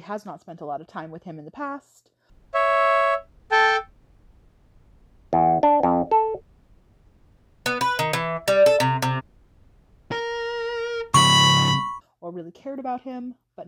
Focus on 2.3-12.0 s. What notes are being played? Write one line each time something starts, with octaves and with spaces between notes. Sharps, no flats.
C#5 E5
A4 G5 A5
E2
D4
F2
A4
B3
B4
D#3
E3
G3
A4
C3
C3
A#4
G#2 C#3 F3 B3 B5 C#6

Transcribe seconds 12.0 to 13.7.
or really cared about him, but